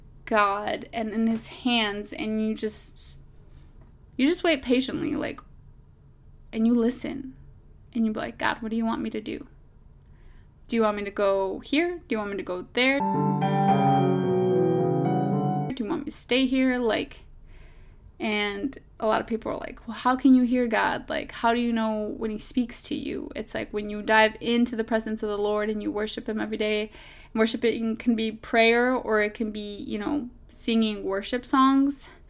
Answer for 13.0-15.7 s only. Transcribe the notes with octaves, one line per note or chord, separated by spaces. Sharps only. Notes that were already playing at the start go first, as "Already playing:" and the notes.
Already playing: G3 A5
D3
G3 G5
C#3 G5
F#3
B2
E3
C#3
G3 F#5
D3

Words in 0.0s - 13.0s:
God and in his hands and you just you just wait patiently like and you listen. And you be like God what do you want me to do? Do you want me to go here? Do you want me to go there?